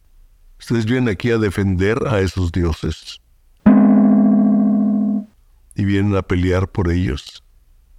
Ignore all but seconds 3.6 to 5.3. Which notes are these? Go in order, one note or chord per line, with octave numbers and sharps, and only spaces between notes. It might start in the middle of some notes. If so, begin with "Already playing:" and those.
G#3 B3 C4